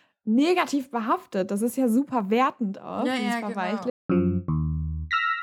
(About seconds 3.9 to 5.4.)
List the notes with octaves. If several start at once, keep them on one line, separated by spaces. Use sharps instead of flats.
F#2 F3
D#2
E6 F6 A#6 B6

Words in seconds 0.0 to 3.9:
negativ behaftet. Das ist ja super wertend auch, dieses verweichlich.